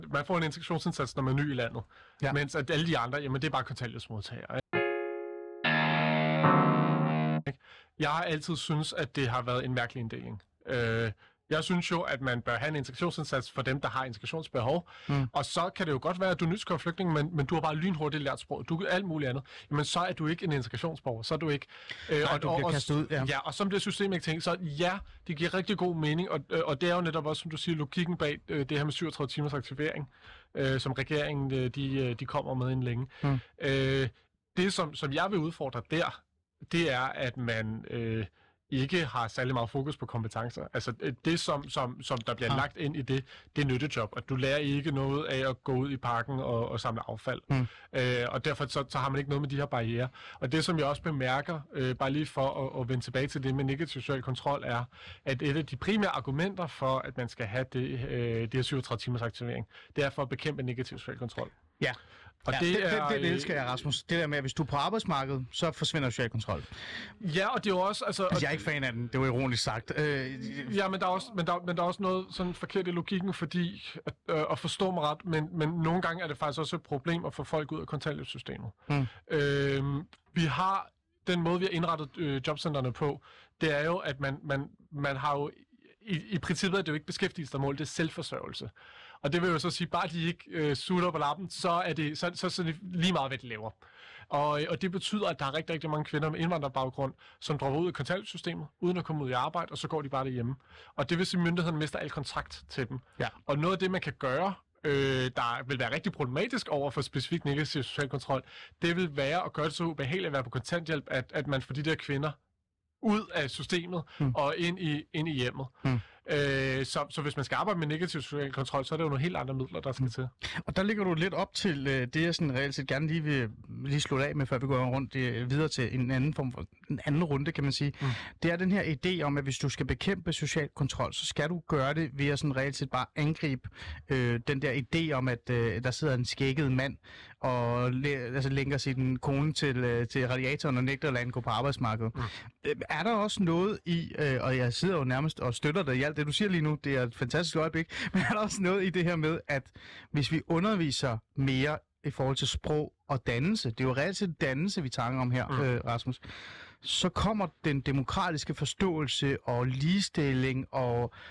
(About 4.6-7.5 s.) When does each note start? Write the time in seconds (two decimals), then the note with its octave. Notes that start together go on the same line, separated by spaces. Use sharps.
4.73 F4 G#4 C#5
5.65 D#2
6.44 D3 F#3 C4